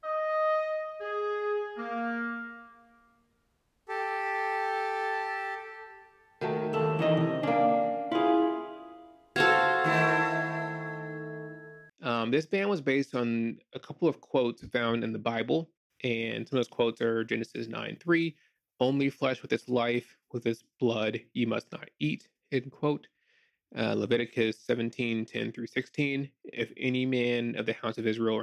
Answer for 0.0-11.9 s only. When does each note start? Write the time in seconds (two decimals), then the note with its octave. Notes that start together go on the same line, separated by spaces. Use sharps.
0.04 D#5
1.01 G#4
1.77 A#3
3.89 G4 A4
6.41 D#3 F#3 A3
6.73 D#2 A4
6.99 E3 D#4 D#5
7.17 C3
7.43 A#3 C#4 D4
8.12 E4 F4 G#4
9.36 F#4 A4 C5 F5 G#6
9.84 D#3 A3 E4